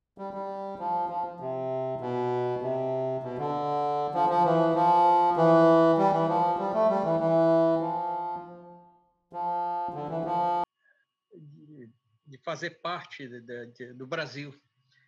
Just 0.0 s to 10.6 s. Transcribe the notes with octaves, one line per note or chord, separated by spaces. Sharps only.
G3
G3
F3
F3
C3
B2
C3
B2
D3
F3
F3
E3
F3
E3
G3
E3
F3
G3
A3
G3
E3
E3
F3
F3
D3
E3
F3